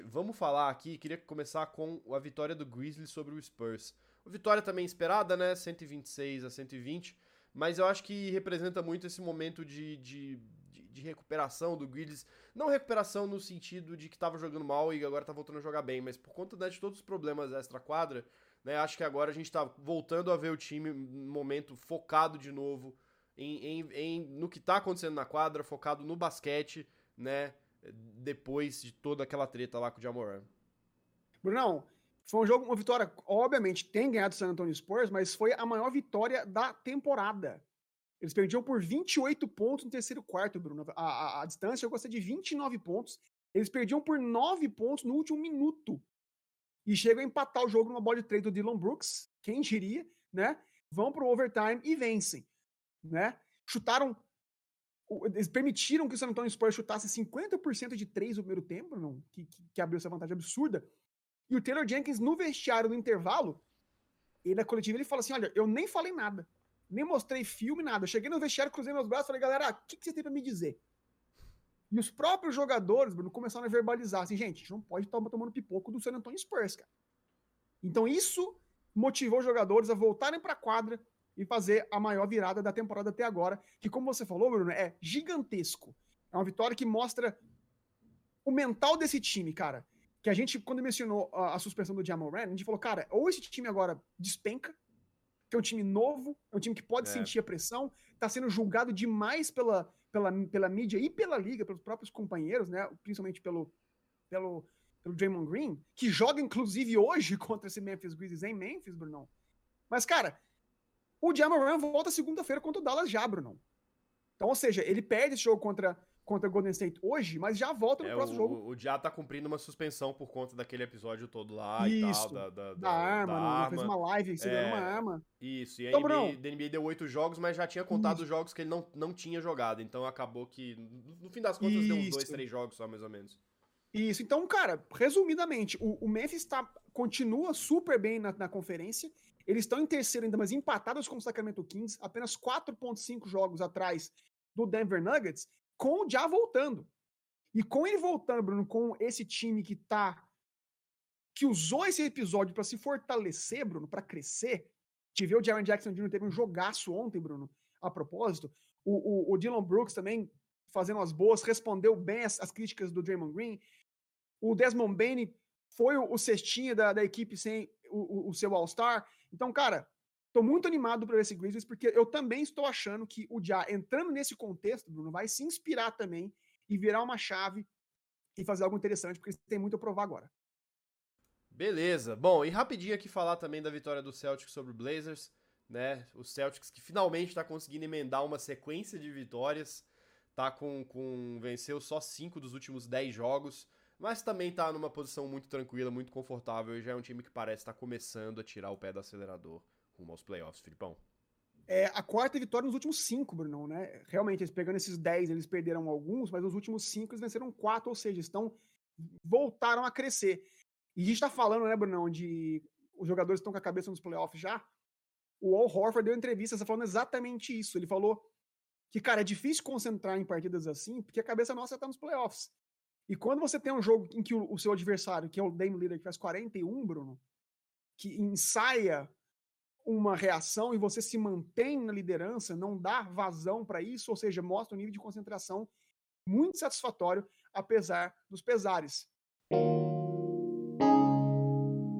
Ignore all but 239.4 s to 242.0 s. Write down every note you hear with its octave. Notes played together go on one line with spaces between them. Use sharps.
D#3 F#3 A#3 F4
C#3 G#3 D#4 G#4